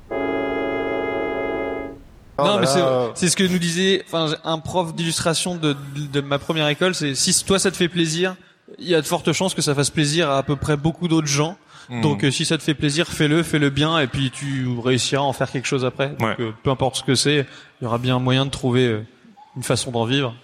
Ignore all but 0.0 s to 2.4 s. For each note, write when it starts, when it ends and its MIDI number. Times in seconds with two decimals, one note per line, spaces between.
0.11 1.96 36
0.11 1.96 42
0.11 1.96 45
0.11 1.96 61
0.11 1.96 68